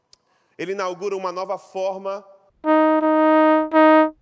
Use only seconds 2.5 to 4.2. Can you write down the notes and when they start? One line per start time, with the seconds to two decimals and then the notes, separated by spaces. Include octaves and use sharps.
2.66 D#4
3.02 D#4
3.73 D#4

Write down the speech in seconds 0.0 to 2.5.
ele inaugura uma nova forma